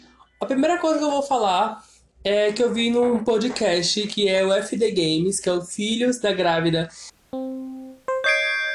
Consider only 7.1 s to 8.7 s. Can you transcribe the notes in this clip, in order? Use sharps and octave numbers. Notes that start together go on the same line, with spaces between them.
C4
C5
C#5 D#5 G6 G#6 C7 D7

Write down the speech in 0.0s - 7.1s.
A primeira coisa que eu vou falar é que eu vi num podcast que é o FD Games, que é o Filhos da Grávida